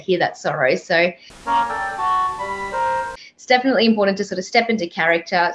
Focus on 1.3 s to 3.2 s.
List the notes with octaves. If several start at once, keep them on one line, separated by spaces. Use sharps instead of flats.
A#3 C#4 A#4 C#5
A4 D5 G5
F#4 A5
G3 B5
A#4 C5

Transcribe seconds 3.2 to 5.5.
it's definitely important to sort of step into character.